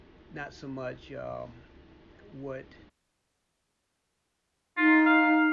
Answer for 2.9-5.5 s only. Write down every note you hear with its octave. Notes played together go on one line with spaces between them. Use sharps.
D#4 F4
F5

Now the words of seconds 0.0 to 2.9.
not so much um, what